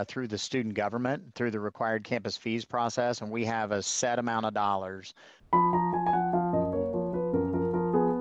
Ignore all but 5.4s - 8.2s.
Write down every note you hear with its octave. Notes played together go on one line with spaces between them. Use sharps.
F3 B5
F3 A#5
F3 G#5
G#5
F3 F#5
F3 F5
F#2 D#5
A#3 C#5
F3 C#5
F3 B4
F#2 A#4
F3 A#4
F3 A#4
B3 G#4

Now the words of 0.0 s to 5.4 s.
through the student government, through the required campus fees process, and we have a set amount of dollars